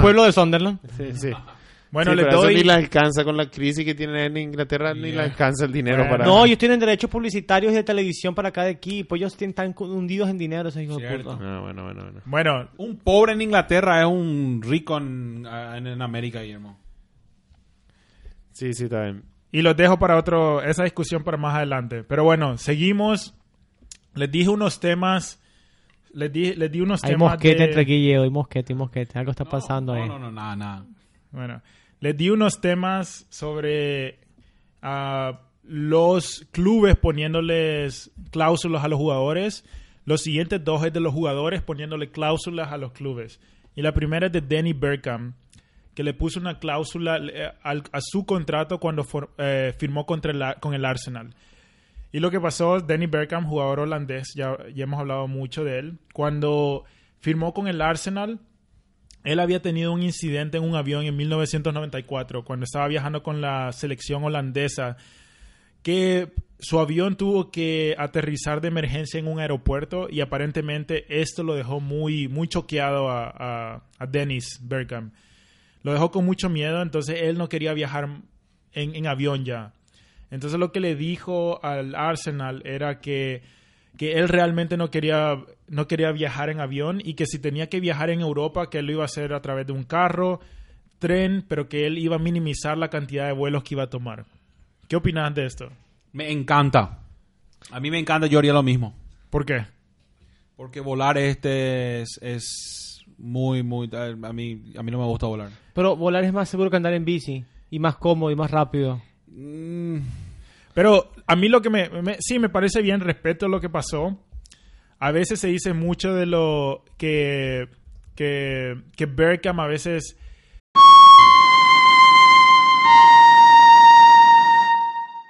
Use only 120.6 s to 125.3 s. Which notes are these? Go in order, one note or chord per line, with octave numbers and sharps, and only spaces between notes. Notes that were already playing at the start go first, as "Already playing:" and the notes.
C#6
C6
A#5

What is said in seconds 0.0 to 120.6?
pueblo de Sunderland. Sí, sí. Bueno, Sí, les pero eso doy... ni les alcanza con la crisis que tienen en Inglaterra, ni les alcanza el dinero Bueno. para... No, ellos tienen derechos publicitarios y de televisión para cada equipo. Ellos están hundidos en dinero, esos hijos de Cierto. puta. Ah, bueno, bueno, bueno. Bueno, Un pobre en Inglaterra es un rico en, en, en América, Guillermo. Sí, sí, está bien. Y los dejo para otro, esa discusión para más adelante. Pero bueno, seguimos. Les dije unos temas. Les di, les di unos Hay temas. mosquete de- entre Guille y mosquete y mosquete. Algo está pasando ahí. No, no, no, nada, nada. Bueno, les di unos temas sobre ah, los clubes poniéndoles cláusulas a los jugadores. Los siguientes dos es de los jugadores poniéndole cláusulas a los clubes. Y la primera es de Danny Bergkamp, que le puso una cláusula eh, a su contrato cuando eh, firmó contra el- con el Arsenal. Y lo que pasó, Danny Bergkamp, jugador holandés, ya, ya hemos hablado mucho de él, cuando firmó con el Arsenal, él había tenido un incidente en un avión en 1994, cuando estaba viajando con la selección holandesa, que su avión tuvo que aterrizar de emergencia en un aeropuerto y aparentemente esto lo dejó muy, muy choqueado a, a, a Dennis Bergkamp. Lo dejó con mucho miedo, entonces él no quería viajar en, en avión ya. Entonces lo que le dijo al Arsenal era que que él realmente no quería, no quería viajar en avión y que si tenía que viajar en Europa, que él lo iba a hacer a través de un carro, tren, pero que él iba a minimizar la cantidad de vuelos que iba a tomar. ¿Qué opinas de esto? Me encanta. A mí me encanta, yo haría lo mismo. ¿Por qué? Porque volar este es, es muy, muy... A mí, a mí no me gusta volar. Pero volar es más seguro que andar en bici. Y más cómodo y más rápido. Mm, Pero a mí lo que me, sí me parece bien, respeto lo que pasó. A veces se dice mucho de lo que que, que Bergkamp a veces